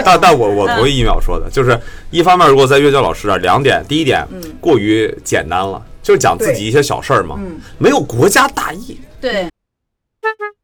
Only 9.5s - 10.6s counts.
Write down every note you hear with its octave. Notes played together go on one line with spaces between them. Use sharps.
A4
G#4